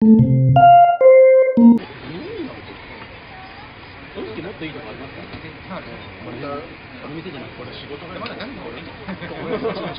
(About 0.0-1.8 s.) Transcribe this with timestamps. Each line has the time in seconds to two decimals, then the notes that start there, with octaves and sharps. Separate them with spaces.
0.02 A3
0.19 C3
0.56 F5
1.01 C5
1.57 A#3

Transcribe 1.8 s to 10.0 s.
正直もっといいとこありますか？これこの店じゃなくてこれ仕事がまだ何